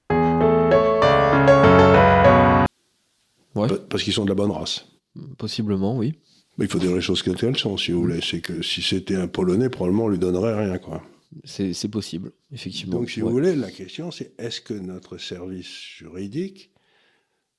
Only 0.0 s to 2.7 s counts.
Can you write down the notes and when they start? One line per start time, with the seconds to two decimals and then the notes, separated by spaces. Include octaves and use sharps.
0.10 E2 G#4
0.41 A3 A4
0.71 A3 C#5
1.02 C#2 D5
1.33 C#3
1.48 C#5
1.63 F#2 A4
1.79 A4
1.94 C#2 B4
2.24 B2 C#5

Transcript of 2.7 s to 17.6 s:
Ouais. Parce qu'ils sont de la bonne race. Possiblement, oui. Mais il faut dire les choses telles qu'elles sont, si vous voulez. C'est que si c'était un Polonais, probablement on lui donnerait rien, quoi. C'est possible, effectivement. Donc, si vous voulez, la question, c'est est-ce que notre service juridique,